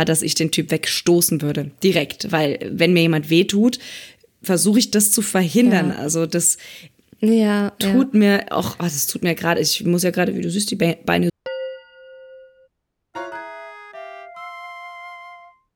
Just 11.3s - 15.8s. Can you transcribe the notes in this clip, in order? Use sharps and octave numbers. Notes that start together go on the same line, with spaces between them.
C5
E4 F4 C#5 E5 F5 A#5 F#6
G#4 A#5 F#6 G#6
G4 E5 F5
C6 E6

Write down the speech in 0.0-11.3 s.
dass ich den Typ wegstoßen würde. Direkt. Weil wenn mir jemand wehtut, versuche ich das zu verhindern. Ja. Also das ja, tut ja. mir auch, oh, das tut mir gerade, ich muss ja gerade, wie du siehst, die Beine